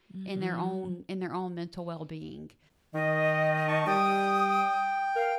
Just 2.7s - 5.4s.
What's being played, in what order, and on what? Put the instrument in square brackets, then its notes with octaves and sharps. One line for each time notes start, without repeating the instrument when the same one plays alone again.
[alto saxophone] D#3 [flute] D#5
[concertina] A5 C#6
[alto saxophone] G3 [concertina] G5 [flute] D#6
[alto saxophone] A#4 [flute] F5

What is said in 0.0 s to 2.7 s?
in their mm-hmm. own in their own mental well being.